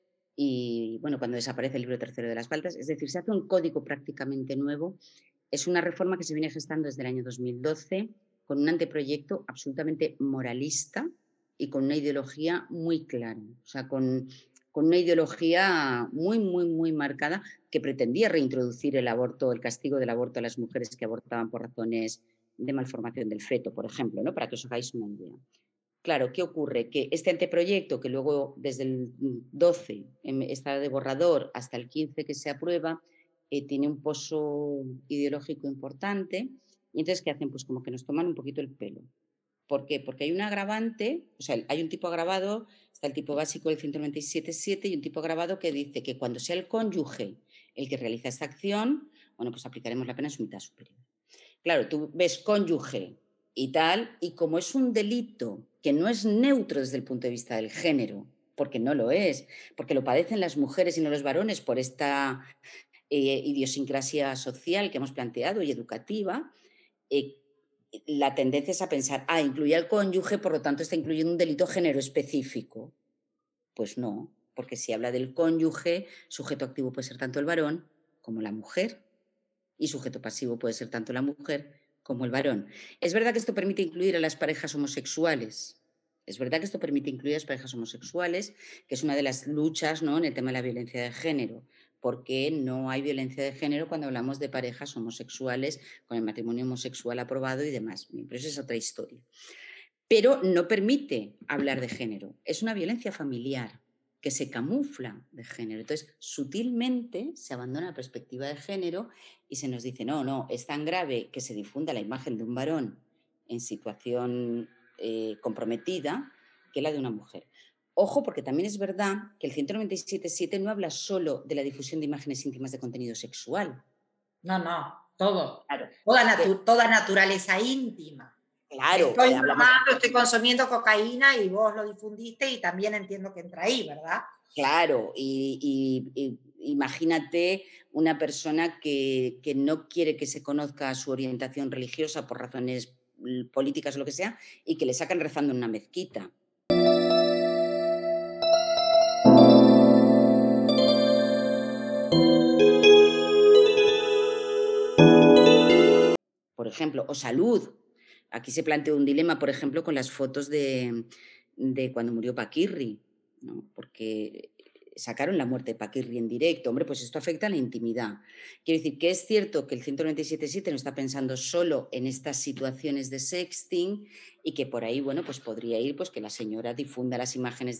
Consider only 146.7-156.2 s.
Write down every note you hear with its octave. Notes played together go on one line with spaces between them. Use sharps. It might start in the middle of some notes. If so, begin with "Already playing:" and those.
Already playing: F3 B3 D4 F4 D5 E5
E5
E5
E5
F5
E5
E5
F5
B2 A3 C4 E4 E5
D5
E5
D5
C5
D5
E3 B3 E4 C5
G#4
G#4
B4
A4
G#4
A4
E3 B3 D4 G#4
G#4
B4
A4
F4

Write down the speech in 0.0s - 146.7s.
y bueno, cuando desaparece el libro tercero de las faltas, es decir, se hace un código prácticamente nuevo. Es una reforma que se viene gestando desde el año 2012 con un anteproyecto absolutamente moralista y con una ideología muy clara, o sea, con con una ideología muy, muy, muy marcada que pretendía reintroducir el aborto, el castigo del aborto a las mujeres que abortaban por razones de malformación del feto, por ejemplo, ¿no? para que os hagáis una idea. Claro, ¿qué ocurre? Que este anteproyecto, que luego desde el 12 está de borrador hasta el 15 que se aprueba, eh, tiene un pozo ideológico importante. Y entonces, ¿qué hacen? Pues como que nos toman un poquito el pelo. ¿Por qué? Porque hay un agravante, o sea, hay un tipo agravado, está el tipo básico del 197.7 y un tipo agravado que dice que cuando sea el cónyuge el que realiza esta acción, bueno, pues aplicaremos la pena en su mitad superior. Claro, tú ves cónyuge y tal, y como es un delito que no es neutro desde el punto de vista del género, porque no lo es, porque lo padecen las mujeres y no los varones por esta eh, idiosincrasia social que hemos planteado y educativa, eh, la tendencia es a pensar, ah, incluye al cónyuge, por lo tanto está incluyendo un delito género específico. Pues no, porque si habla del cónyuge, sujeto activo puede ser tanto el varón como la mujer y sujeto pasivo puede ser tanto la mujer como el varón. Es verdad que esto permite incluir a las parejas homosexuales, Es verdad que esto permite incluir a las parejas homosexuales, que es una de las luchas ¿no? en el tema de la violencia de género, porque no hay violencia de género cuando hablamos de parejas homosexuales con el matrimonio homosexual aprobado y demás. Pero es otra historia. Pero no permite hablar de género. Es una violencia familiar que se camufla de género. Entonces, sutilmente se abandona la perspectiva de género y se nos dice, no, no, es tan grave que se difunda la imagen de un varón en situación eh, comprometida que la de una mujer. Ojo, porque también es verdad que el 197.7 no habla solo de la difusión de imágenes íntimas de contenido sexual. No, no, todo. Toda, toda naturaleza íntima. Claro. Estoy consumiendo cocaína y vos lo difundiste y también entiendo que entra ahí, ¿verdad? Claro, y, imagínate una persona que, que, no quiere que se conozca su orientación religiosa por razones políticas o lo que sea, y que le sacan rezando en una mezquita,